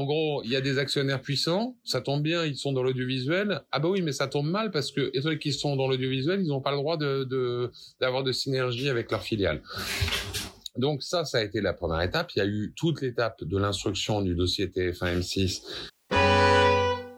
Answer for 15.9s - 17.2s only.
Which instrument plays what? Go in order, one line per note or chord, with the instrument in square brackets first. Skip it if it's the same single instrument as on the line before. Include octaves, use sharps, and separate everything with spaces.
[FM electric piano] F#2 G3 [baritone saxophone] C#3 [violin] B3 G4 [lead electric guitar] B4 B5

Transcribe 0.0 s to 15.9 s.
gros, il y a des actionnaires puissants, ça tombe bien, ils sont dans l'audiovisuel. Ah bah oui, mais ça tombe mal parce que étant qu'ils sont dans l'audiovisuel, ils n'ont pas le droit de, de d'avoir de synergie avec leur filiale. Donc ça, ça a été la première étape. Il y a eu toute l'étape de l'instruction du dossier TF1 M6